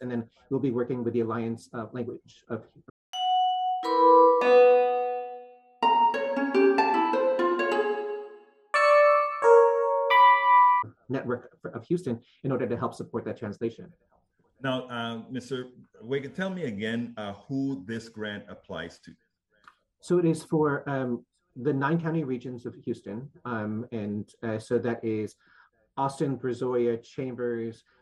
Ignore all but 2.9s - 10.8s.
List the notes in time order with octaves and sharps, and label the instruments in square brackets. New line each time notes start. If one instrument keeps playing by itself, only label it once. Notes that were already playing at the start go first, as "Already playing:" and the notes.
[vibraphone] F#5
E4 A#4 B4 B5 C6 D6
[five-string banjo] B3
[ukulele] A#5
C#5
C#4
G4
A5
E4
C5
F4
C#5
G#4
[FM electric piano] D5 C#6 E6 C#7
A#4 C#5
B5 D6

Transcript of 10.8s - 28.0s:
Network of Houston in order to help support that translation. Now, uh, Mr. Wagan, tell me again uh, who this grant applies to. So it is for um, the nine county regions of Houston. Um, and uh, so that is Austin, Brazoria, Chambers,